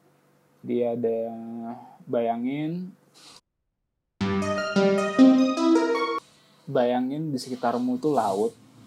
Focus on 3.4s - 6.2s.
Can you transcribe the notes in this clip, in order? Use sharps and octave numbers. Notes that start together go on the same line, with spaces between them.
G2
D#5
F6
G3
D#5
C4
D#6
E4
A#4
C#6